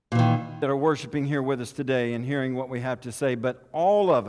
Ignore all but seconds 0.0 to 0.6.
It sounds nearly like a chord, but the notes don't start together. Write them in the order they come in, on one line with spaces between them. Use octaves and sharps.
A#2 E3 D#3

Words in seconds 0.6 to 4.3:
are worshiping here with us today and hearing what we have to say, but all of